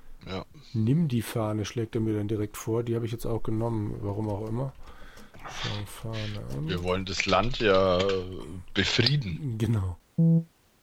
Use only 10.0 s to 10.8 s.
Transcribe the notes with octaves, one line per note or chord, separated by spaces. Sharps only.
E3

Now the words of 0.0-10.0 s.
ja. Nimm die Fahne, schlägt er mir dann direkt vor. Die habe ich jetzt auch genommen, warum auch immer. Wir wollen das Land ja äh, befrieden, Genau.